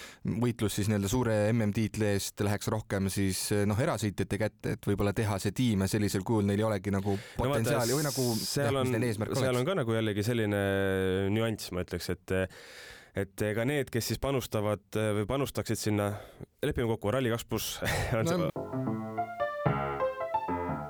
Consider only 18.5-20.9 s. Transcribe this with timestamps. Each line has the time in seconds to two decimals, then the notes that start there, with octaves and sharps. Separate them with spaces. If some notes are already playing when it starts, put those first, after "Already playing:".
18.56 F#1
18.73 C3
18.87 A2
19.18 F5
19.40 D5
19.66 C#2
20.00 C5
20.20 E5
20.34 A5
20.48 F2
20.68 D2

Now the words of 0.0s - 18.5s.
võitlus siis nii-öelda suure MM-tiitli eest läheks rohkem siis noh, erasõitjate kätte, et võib-olla teha see tiim ja sellisel kujul neil ei olegi nagu potentsiaali või nagu seal jah, on seal oleks. on ka nagu jällegi selline nüanss, ma ütleks, et et ega need, kes siis panustavad või panustaksid sinna, lepime kokku, Rally2 pluss on